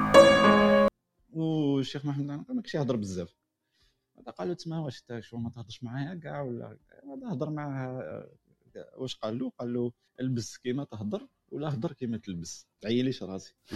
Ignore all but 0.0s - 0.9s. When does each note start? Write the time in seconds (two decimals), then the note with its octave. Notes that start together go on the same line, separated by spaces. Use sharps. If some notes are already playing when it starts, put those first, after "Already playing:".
Already playing: G#1
0.14 A1 C#5
0.44 G#3